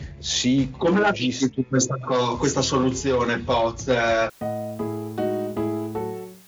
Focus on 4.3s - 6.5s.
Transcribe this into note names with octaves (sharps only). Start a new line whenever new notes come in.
A2 D#5 F#5
A2 E4 G#4
G#3 D#4 F#4
A2 E4 G#4
F#3 F#4 A4